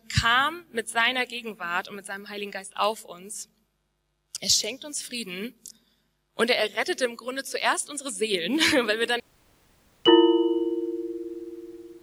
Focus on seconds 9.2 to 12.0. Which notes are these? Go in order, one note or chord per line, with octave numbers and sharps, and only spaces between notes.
E4 F4 A#4 F#7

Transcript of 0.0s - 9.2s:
kam mit seiner Gegenwart und mit seinem Heiligen Geist auf uns. Er schenkt uns Frieden und er errettete im Grunde zuerst unsere Seelen, weil wir dann